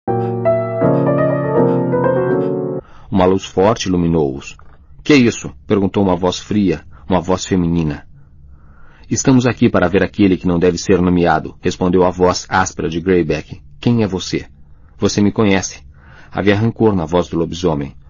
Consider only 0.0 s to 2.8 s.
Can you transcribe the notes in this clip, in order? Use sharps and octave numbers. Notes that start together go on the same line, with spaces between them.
A#2 F#3 A#3 G5
E5
C#3 F3 A#3 C#4 D#5
D5
D#5
D5
A4
C3 F3 A#3 D4 A#4
B4
C5
F#4
D3 F#3 A#3 C#4